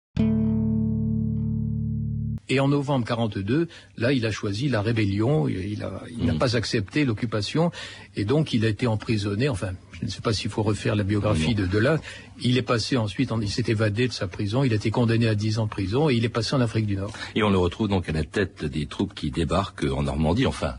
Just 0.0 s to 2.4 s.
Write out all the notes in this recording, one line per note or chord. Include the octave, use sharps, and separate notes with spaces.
D1 A3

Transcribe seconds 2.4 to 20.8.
Et en novembre 42, là, il a choisi la rébellion. Il a, il n'a Mm. pas accepté l'occupation, et donc il a été emprisonné. Enfin, je ne sais pas s'il faut refaire la biographie de Delatte. Il est passé ensuite, en- il s'est évadé de sa prison. Il a été condamné à 10 ans de prison, et il est passé en Afrique du Nord. Et on le retrouve donc à la tête des troupes qui débarquent en Normandie, enfin